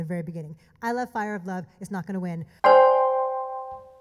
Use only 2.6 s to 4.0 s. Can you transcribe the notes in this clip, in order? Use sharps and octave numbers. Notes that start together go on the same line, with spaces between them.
C5 D5 G5 G#5 C6